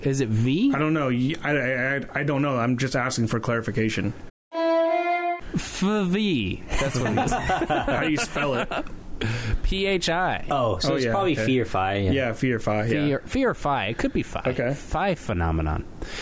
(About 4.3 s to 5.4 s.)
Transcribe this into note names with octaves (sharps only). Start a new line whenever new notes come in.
E4
F4